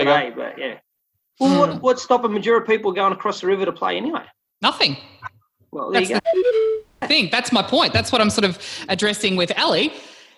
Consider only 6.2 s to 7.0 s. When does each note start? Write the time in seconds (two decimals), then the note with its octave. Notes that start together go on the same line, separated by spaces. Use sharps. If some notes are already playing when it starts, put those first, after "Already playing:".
6.25 E5
6.34 F#4
6.43 B4
6.52 A4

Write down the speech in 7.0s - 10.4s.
the thing. That's my point. That's what I'm sort of addressing with Ali.